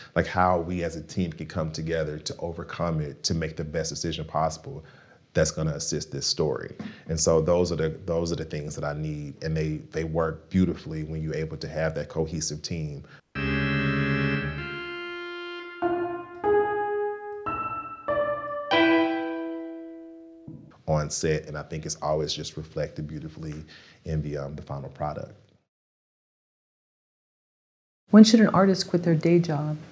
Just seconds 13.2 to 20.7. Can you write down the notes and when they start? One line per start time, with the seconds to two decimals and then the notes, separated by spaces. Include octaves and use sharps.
13.35 D2 C#3 G#3 G4 E6
14.58 F4
15.82 F4
16.44 G#4
17.46 E6
18.08 D5
18.71 E4 B4 G5